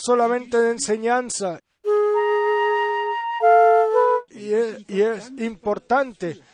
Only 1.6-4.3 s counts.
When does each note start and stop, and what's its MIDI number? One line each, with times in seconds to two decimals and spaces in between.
1.85 3.12 68
2.14 3.41 82
3.41 4.15 69
3.41 3.81 77
3.93 4.15 71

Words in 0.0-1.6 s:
solamente de enseñanza